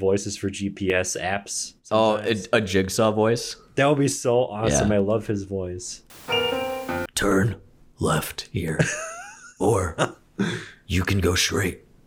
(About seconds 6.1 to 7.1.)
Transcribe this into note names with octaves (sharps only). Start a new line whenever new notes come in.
E2 B3 A#4 D7 F7
C4
F2